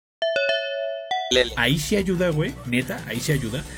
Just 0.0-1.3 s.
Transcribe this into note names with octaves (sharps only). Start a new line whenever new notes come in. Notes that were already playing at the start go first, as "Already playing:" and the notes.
E5
C#5
E5
F#5